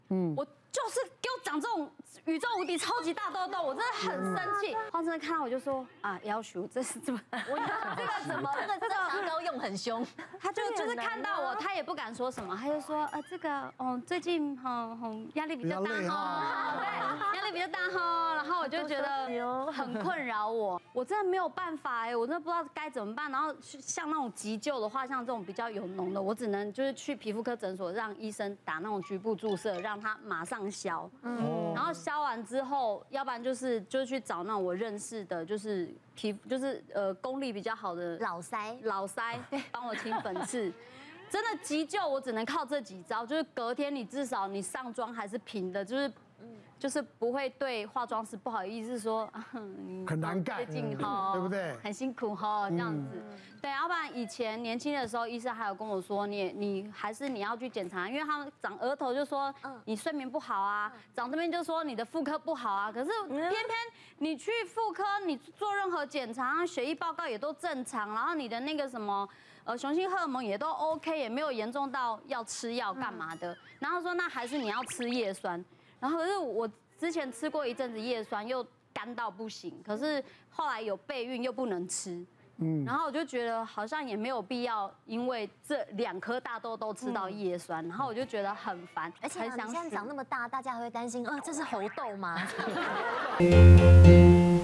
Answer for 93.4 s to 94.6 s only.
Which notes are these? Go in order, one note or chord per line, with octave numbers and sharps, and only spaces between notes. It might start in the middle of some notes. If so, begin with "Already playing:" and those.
Already playing: F3
F2
F2
F3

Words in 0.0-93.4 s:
嗯，我就是给我长这种宇宙无敌超级大痘痘，我真的很生气。黄真的看到我就说啊，要求这是怎么？我这个怎么？这个这个牙膏用很凶。他就就是看到我，他也不敢说什么，他就说啊这个哦最近哈很压力比较大哦，对，压力比较大哈。然后我就觉得很困扰我， 我真的没有办法哎，我真的不知道该怎么办。然后像那种急救的话，像这种比较有脓的，我只能就是去皮肤科诊所让医生打那种局部注射，让它马上消。嗯，然后消完之后，要不然就是就是去找那种我认识的，就是皮就是呃功力比较好的老塞老塞，帮我清粉刺。真的急救，我只能靠这几招，就是隔天你至少你上妆还是平的，就是。就是不会对化妆师不好意思说，很难干，最近哈，对不对？很辛苦哈，这样子。对，要不然以前年轻的时候，医生还有跟我说，你你还是你要去检查，因为他们长额头就说，你睡眠不好啊，长这边就说你的妇科不好啊。可是偏偏你去妇科，你做任何检查，血液报告也都正常，然后你的那个什么 呃雄性荷尔蒙也都 OK，也没有严重到要吃药干嘛的。然后说那还是你要吃叶酸。然后可是我之前吃过一阵子叶酸，又干到不行。可是后来有备孕又不能吃，嗯，然后我就觉得好像也没有必要，因为这两颗大豆都吃到叶酸，然后我就觉得很烦。而且你现在长那么大，大家还会担心，呃，这是猴痘吗？